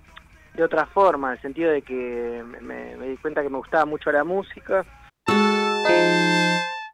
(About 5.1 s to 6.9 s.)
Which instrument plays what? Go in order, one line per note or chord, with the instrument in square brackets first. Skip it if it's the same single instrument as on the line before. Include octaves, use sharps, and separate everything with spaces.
[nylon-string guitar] G#3 F#4 [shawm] A4 [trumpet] A5 [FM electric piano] E6
[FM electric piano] F3 D#4 [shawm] C5